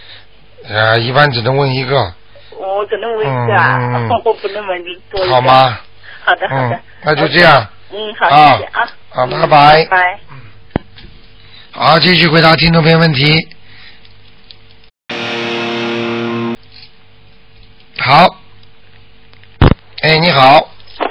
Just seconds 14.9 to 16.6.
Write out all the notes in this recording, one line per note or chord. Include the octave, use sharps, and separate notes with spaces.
A#3 F4 A#4 D5 D#5 F#5